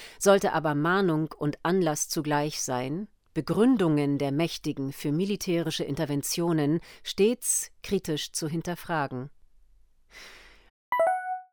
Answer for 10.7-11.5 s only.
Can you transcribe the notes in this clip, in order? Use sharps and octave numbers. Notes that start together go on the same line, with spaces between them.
B5
E5
F#5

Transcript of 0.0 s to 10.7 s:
sollte aber Mahnung und Anlass zugleich sein, Begründungen der Mächtigen für militärische Interventionen stets kritisch zu hinterfragen.